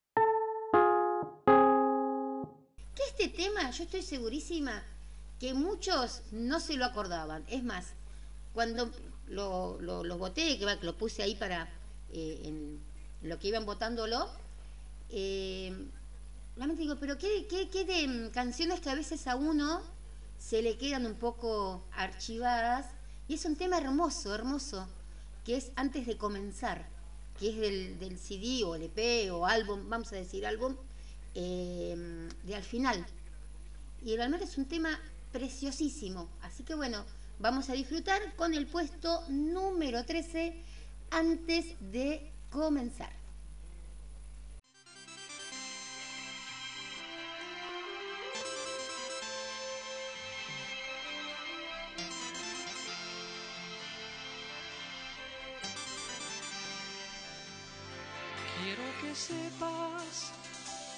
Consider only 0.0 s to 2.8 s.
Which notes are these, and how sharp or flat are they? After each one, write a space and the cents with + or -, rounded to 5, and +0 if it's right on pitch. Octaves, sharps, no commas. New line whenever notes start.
A4 +0 A5 +30
F4 +20 G#4 +0
C4 +25 G#4 +0